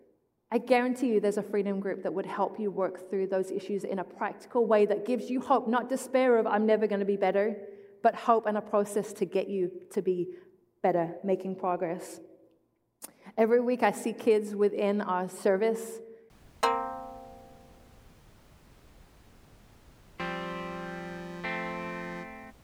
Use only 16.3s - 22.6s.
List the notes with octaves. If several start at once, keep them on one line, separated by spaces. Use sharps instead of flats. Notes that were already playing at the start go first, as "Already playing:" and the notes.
A#3 C4
F3 G3 C4
A3 C4